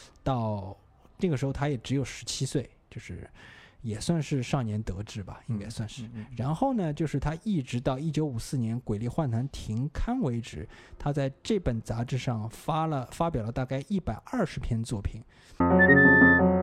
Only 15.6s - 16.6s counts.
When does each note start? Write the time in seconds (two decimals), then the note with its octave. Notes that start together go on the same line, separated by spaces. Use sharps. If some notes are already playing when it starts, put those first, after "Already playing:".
Already playing: F2
15.70 F#3
15.79 A6
15.88 C#3 A#6
15.96 A6
16.05 F2
16.21 F2
16.39 F#3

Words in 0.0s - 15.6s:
到那个时候他也只有十七岁，就是也算是少年得志吧，应该算是。嗯嗯然后呢，就是他一直到一九五四年《鬼力幻谈》停刊为止，他在这本杂志上发了发表了大概一百二十篇作品。